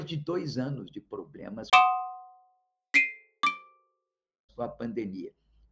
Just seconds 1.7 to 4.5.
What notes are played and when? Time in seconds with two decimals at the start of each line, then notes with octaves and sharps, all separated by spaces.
1.73 F#5 C6 D6 D#6 D7 E7
2.94 B6 C7 D7 D#7
3.43 D6 D7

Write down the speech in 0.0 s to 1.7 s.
de dois anos de problemas